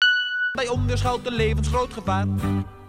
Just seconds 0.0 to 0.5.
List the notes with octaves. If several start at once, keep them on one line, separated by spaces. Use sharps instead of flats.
F#6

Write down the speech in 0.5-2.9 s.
Bij onweer schuilt een levensgroot gevaar.